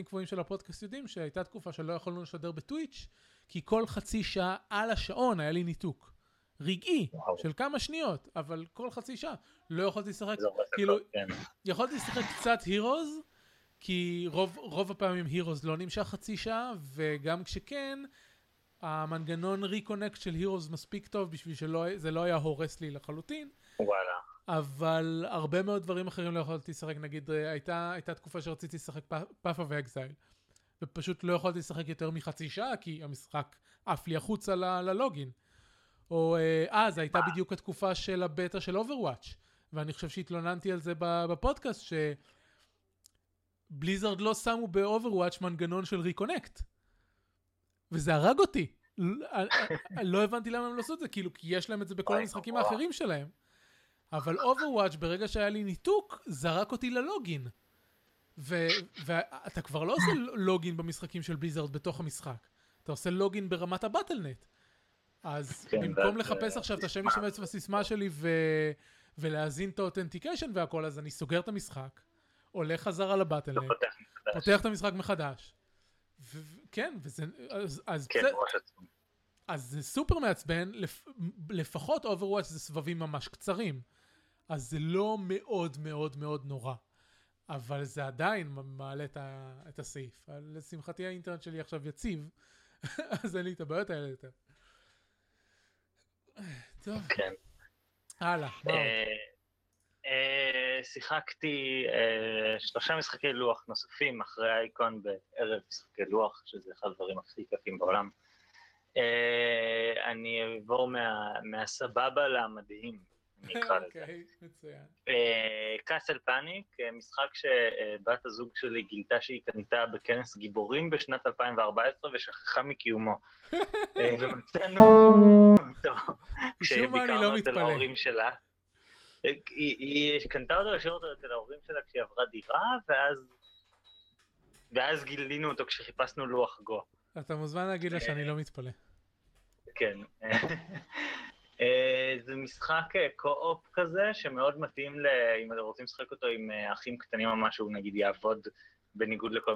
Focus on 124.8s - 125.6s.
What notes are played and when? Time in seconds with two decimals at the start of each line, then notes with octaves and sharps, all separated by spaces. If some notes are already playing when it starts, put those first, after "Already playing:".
Already playing: A3
125.11 G#3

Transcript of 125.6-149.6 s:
אותו לא כשביקרנו אצל מתפלא. ההורים שלה. אה, היא, היא קנתה אותו, השאירה אותו אצל ההורים שלה כשהיא עברה דירה, ואז, ואז גילינו אותו כשחיפשנו לוח גו. אתה מוזמן להגיד לה שאני לא מתפלא. כן. אה, זה משחק אה, קו-אופ כזה, שמאוד מתאים ל... אם אתם רוצים לשחק אותו עם אה, אחים קטנים או משהו, נגיד יעבוד בניגוד לכל